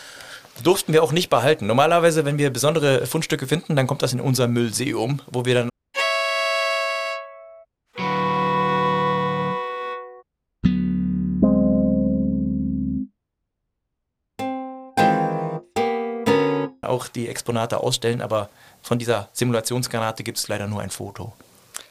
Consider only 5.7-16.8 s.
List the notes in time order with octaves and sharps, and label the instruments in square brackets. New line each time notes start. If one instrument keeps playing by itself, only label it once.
[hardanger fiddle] C#5 E5
[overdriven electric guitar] D3 F#3 [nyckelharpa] F#4 B4 [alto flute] B5
[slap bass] D2 F#3 B3
[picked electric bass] G#3 C4
[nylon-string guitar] C4
D#3 E3 G#3 C4 F4 G5
A#3 B3 G4
D3 B3 C#4 F#4 A#4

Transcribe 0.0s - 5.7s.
durften wir auch nicht behalten. Normalerweise, wenn wir besondere Fundstücke finden, dann kommt das in unser Museum, wo wir dann